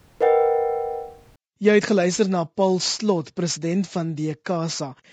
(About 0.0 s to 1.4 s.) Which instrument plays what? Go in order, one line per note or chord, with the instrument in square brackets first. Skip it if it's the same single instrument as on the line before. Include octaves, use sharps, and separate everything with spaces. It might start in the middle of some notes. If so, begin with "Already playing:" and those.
[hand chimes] A#4 B4 D#5 F#5 G5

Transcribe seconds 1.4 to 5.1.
Jy het geluister na Paul Slot, president van DKSA.